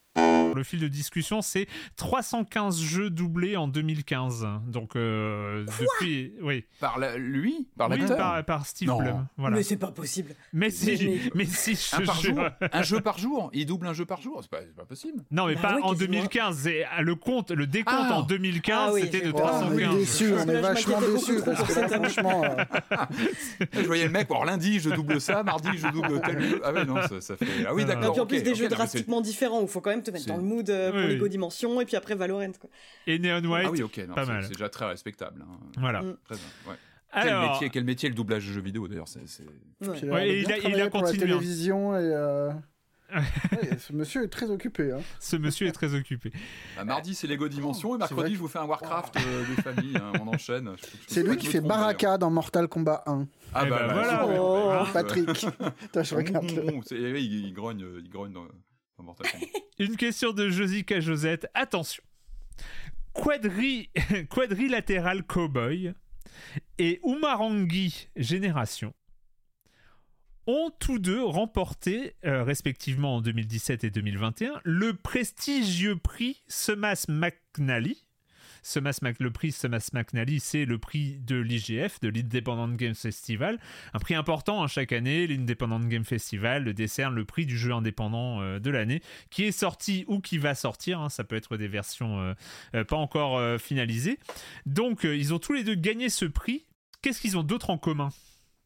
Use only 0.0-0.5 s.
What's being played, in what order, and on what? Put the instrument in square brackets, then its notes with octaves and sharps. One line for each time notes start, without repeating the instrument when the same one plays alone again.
[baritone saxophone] E2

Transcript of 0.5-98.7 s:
le fil de discussion, c'est 315 jeux doublés en 2015. Donc euh, depuis, oui. Par lui, par oui, par, par, Steve Blum. Voilà. Mais c'est pas possible. Mais si, mais, si, un, par jour, un jeu par jour? Il double un jeu par jour? C'est pas, pas possible. Non, mais bah pas en 2015. Le compte, le décompte ah. en 2015, ah c'était de 315. on est déçus, on est vachement déçus parce que là, franchement. Euh, je voyais le mec. Alors lundi, je double ça. Mardi, je double ah oui, non, ça, fait. Ah oui, d'accord. Et puis en plus, des jeux drastiquement différents où il faut quand même te mettre dans le mood euh, pour Lego Dimension et puis après Valorant. Quoi. Et Neon White. Ah oui, ok, pas mal. C'est déjà très respectable. Hein. Voilà. Mm. Très bien, ouais. Alors... Quel, métier, quel métier le doublage de jeux vidéo d'ailleurs c'est, Ouais. ouais, il, a, il a continué. La télévision et. Euh ce monsieur est très occupé. Hein. Ce monsieur est très occupé. Bah, mardi, c'est Lego Dimension et mercredi, je vous fais un Warcraft euh, de famille. Hein, on enchaîne. C'est lui qui fait Baraka dans Mortal Kombat 1. Ah, eh bah, ben, bah, voilà. Oh, Patrick. je regarde. il, grogne, il grogne dans, Mortal Kombat. Une question de Josica Josette. Attention. Quadri... Quadrilatéral Cowboy et Umarangi Génération ont tous deux remporté, euh, respectivement en 2017 et 2021, le prestigieux prix Semas McNally. Le prix Semas McNally, c'est le prix de l'IGF, de l'Independent Game Festival. Un prix important hein, chaque année. L'Independent Game Festival décerne le prix du jeu indépendant euh, de l'année, qui est sorti ou qui va sortir. Hein. ça peut être des versions euh, pas encore finalisées. Donc, ils ont tous les deux gagné ce prix. Qu'est-ce qu'ils ont d'autre en commun?